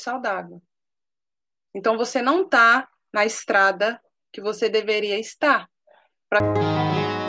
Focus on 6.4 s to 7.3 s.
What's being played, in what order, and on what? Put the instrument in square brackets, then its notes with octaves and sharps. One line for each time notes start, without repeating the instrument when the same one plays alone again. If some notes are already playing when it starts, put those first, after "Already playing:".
Already playing: [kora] G#2 G#3
G#4
[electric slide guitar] D#3
[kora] B3
[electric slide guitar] F#3
[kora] G#3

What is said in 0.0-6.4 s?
saudável. Então você não está na estrada que você deveria estar para